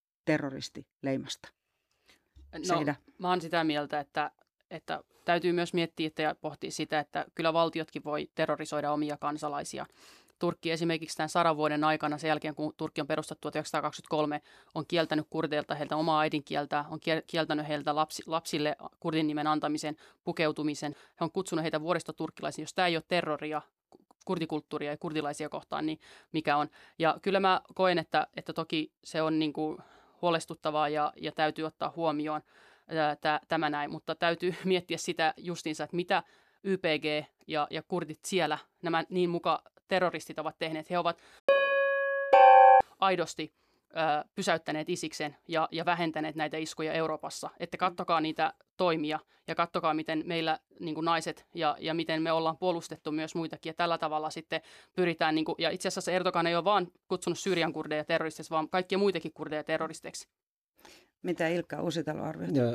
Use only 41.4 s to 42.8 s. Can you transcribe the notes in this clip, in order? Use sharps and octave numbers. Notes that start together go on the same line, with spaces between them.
C#5
C5 C#5 G5 A5